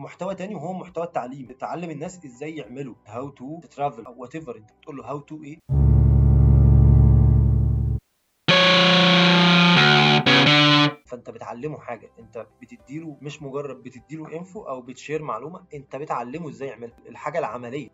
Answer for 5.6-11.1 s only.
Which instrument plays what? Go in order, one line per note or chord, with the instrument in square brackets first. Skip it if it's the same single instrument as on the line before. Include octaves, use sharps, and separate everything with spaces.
[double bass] C#2 A2
[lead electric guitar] F3 C#5
D2
C#3 B3
D3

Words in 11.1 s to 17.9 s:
فأنت بتعلمه حاجة. أنت بتديله مش مجرد بتديله info أو بتشير معلومة. أنت بتعلمه إزاي يعملها الحاجة العملية.